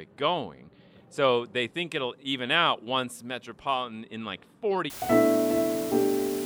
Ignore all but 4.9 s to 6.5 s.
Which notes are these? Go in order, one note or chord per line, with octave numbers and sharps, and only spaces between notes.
F#5
B2 A3 D4 E4 E5
E4 E5
B2 A3 D4 G4 G5